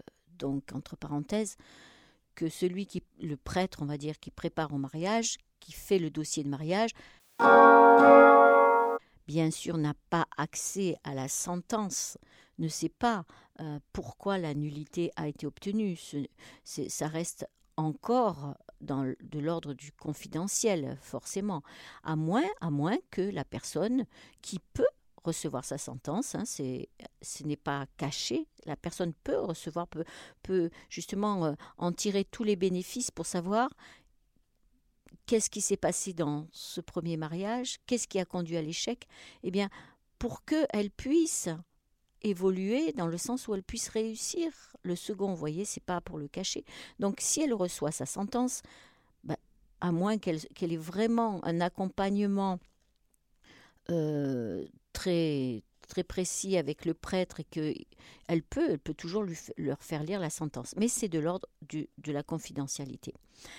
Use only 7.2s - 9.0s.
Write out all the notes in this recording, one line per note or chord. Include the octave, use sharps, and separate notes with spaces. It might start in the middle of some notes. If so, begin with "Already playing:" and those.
A#3 C#4 G4 A#4
A#3 C#4 G#4